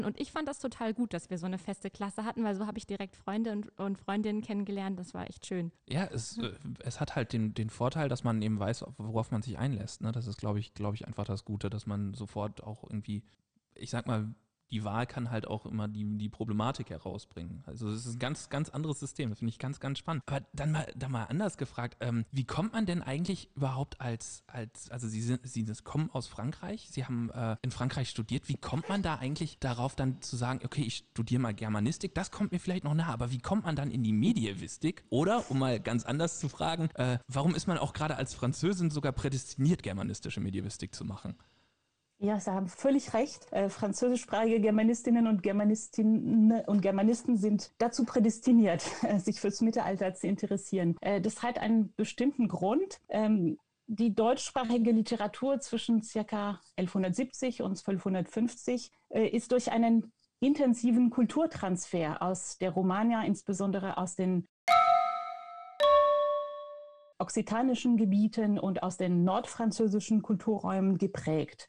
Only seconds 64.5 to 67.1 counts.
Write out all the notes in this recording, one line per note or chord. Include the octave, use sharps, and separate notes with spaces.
F5 F#5 D#6 E6
D5 C#6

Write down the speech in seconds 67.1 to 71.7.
okzitanischen Gebieten und aus den nordfranzösischen Kulturräumen geprägt.